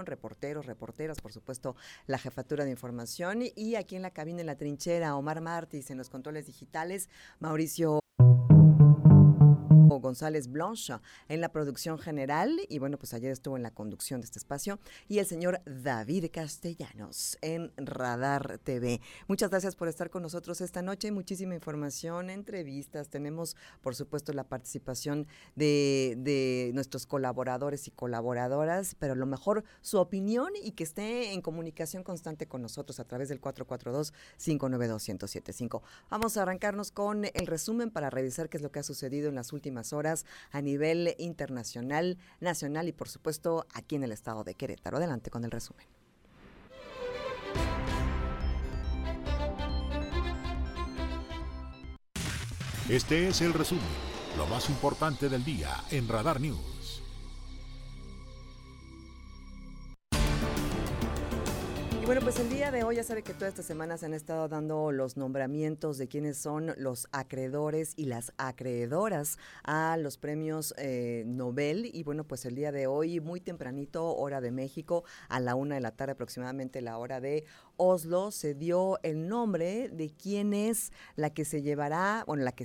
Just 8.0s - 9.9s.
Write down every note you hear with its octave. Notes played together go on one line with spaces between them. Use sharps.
B2
G2 D#3
D3
D#3
G2 D3
D3
D#3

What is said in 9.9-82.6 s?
González Blanche en la producción general. Y bueno, pues ayer estuvo en la conducción de este espacio. Y el señor David Castellanos en Radar TV. Muchas gracias por estar con nosotros esta noche, muchísima información, entrevistas, tenemos por supuesto la participación de, de nuestros colaboradores y colaboradoras, pero a lo mejor su opinión y que esté en comunicación constante con nosotros a través del 442-592-1075. Vamos a arrancarnos con el resumen para revisar qué es lo que ha sucedido en las últimas horas a nivel internacional, nacional y por supuesto aquí en el estado de Querétaro. Adelante con el resumen. Este es el resumen, lo más importante del día en Radar News. Bueno, pues el día de hoy ya sabe que toda esta semana se han estado dando los nombramientos de quiénes son los acreedores y las acreedoras a los premios eh, Nobel. Y bueno, pues el día de hoy, muy tempranito, hora de México, a la una de la tarde aproximadamente, la hora de Oslo, se dio el nombre de quién es la que se llevará, bueno, la que